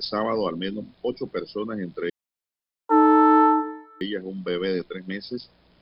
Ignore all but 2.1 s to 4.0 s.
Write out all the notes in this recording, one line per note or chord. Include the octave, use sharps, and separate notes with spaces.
D#4 A4